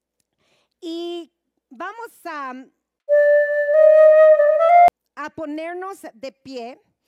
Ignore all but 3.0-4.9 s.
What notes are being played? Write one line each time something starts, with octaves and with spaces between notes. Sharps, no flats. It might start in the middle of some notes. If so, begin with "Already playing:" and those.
D5
D#5
D5
D#5
E5
F5